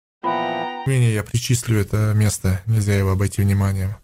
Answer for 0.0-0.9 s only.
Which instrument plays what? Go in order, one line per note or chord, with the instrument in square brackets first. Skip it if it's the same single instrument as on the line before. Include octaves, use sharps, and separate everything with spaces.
[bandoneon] A#2 E3 F3 [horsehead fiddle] B3 [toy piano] F4 [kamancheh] G5 A#5